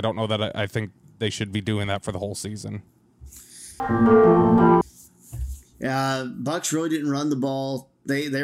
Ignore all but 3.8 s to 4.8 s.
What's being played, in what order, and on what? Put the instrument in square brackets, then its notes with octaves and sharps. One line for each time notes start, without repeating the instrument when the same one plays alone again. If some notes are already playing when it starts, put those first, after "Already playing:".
Already playing: [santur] A#3 C4
[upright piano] A#2
[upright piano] A3 [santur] A#3
[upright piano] F3 [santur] A3
[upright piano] A#2
[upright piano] F3 [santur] G3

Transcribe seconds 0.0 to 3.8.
don't know that I, I think they should be doing that for the whole season.